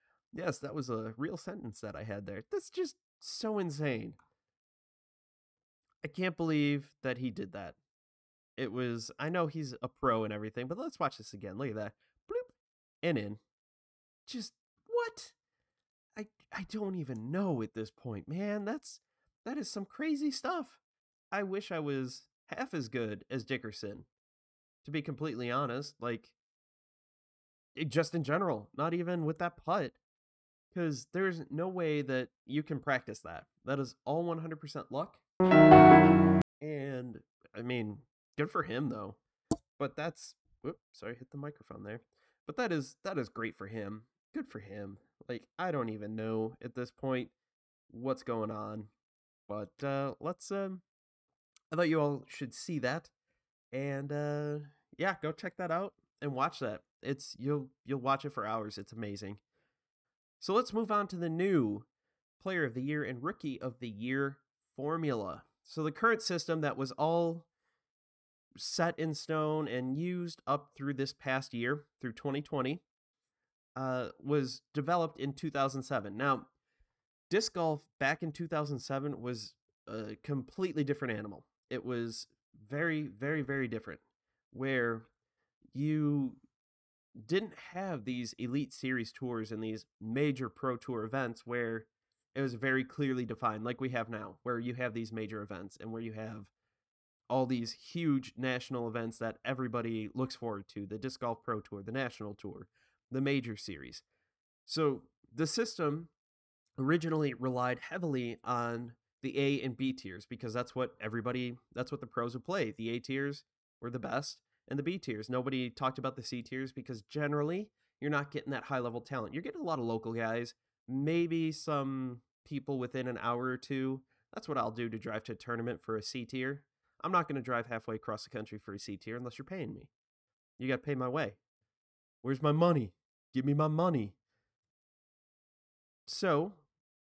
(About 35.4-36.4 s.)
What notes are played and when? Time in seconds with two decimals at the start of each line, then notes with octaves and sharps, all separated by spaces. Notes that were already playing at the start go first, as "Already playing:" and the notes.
Already playing: F#3
35.51 D#3 E5
35.71 F#2 F#4
35.91 E4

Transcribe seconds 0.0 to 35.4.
Yes, that was a real sentence that I had there. That's just so insane. I can't believe that he did that. It was, I know he's a pro and everything, but let's watch this again. Look at that. Bloop, and in. Just, what? I, I don't even know at this point, man. That's, that is some crazy stuff. I wish I was half as good as Dickerson, to be completely honest. Like, just in general, not even with that putt. Because there's no way that you can practice that. That is all 100% luck.